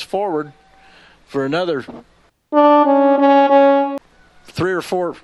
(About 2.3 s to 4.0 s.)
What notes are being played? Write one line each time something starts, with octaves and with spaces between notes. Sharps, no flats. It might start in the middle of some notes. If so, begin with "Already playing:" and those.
D4
C#4
C#4
C#4